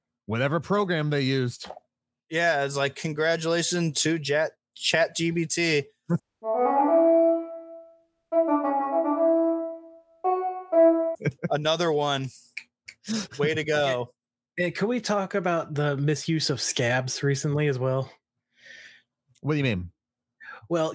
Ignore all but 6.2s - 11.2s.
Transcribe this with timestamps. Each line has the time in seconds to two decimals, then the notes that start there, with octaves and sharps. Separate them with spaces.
6.43 A3
6.54 B3
6.65 C#4
6.77 D4
6.87 E4
8.32 E4
8.47 D4
8.64 C#4
8.80 C#4
8.92 E4
9.04 D4
9.16 E4
10.24 F#4
10.72 E4